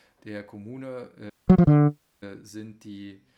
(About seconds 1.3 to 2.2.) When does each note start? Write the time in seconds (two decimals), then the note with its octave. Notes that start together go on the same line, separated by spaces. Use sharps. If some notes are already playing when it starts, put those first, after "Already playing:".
1.50 F#3
1.58 F3
1.67 D3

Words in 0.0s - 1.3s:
der Kommune